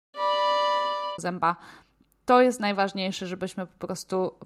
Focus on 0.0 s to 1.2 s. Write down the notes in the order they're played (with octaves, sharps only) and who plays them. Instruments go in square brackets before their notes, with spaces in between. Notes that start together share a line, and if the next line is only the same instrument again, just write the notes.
[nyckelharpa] D5 B5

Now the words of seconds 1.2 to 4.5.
zęba. To jest najważniejsze, żebyśmy po prostu